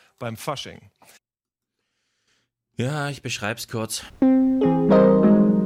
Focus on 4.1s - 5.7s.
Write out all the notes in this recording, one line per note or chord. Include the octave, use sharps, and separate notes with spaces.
C4
E3 C4 G#4
G3 D#4 A#4 C5 D#5
F#3 G#3